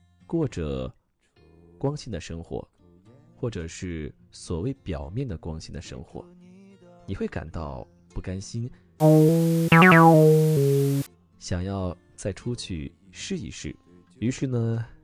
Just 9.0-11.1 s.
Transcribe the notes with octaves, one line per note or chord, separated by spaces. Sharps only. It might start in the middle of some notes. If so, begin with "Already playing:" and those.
Already playing: D#3
E3
E3
F#3
E3
D#3
C#3